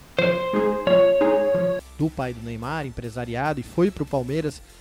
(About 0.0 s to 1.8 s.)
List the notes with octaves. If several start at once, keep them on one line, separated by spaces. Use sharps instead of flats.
F3 C5
G#3 D#4 G#4
F3 C#5
G#3 D#4 G#4
F3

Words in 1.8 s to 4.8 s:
do pai do Neymar, empresariado, e foi pro Palmeiras,